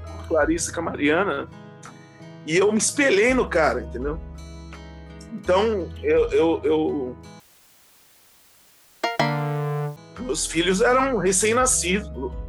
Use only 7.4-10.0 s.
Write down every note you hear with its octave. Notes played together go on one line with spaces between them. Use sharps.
A#4 F5
D3 A#3 F5 B5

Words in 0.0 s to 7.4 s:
Clarissa Mariana, e eu me espelhei no cara, entendeu? Então eu, eu, eu-